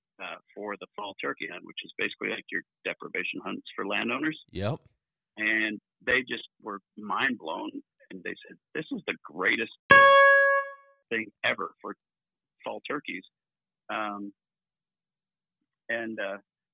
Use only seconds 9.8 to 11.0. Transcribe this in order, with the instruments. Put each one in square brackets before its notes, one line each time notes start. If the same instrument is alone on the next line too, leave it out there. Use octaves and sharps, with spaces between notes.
[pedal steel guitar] C#5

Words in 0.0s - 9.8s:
uh, for the fall turkey hunt, which is basically like your depredation hunts for landowners. Yep. And they just were mind blown, and they said, "This is the greatest